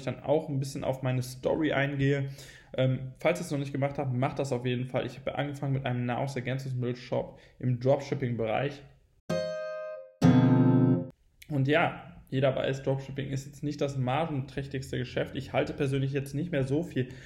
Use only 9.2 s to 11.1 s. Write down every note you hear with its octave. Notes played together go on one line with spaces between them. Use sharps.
C5 D#5
B2 D3 F3 C4 D#4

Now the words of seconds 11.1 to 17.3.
Und ja, jeder weiß, Dropshipping ist jetzt nicht das margenträchtigste Geschäft. Ich halte persönlich jetzt nicht mehr so viel